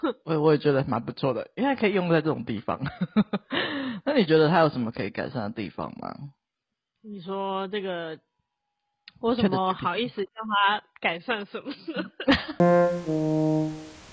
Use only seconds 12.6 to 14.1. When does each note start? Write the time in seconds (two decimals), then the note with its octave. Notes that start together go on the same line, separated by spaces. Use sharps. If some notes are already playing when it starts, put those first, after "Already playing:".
Already playing: F3
13.06 D#3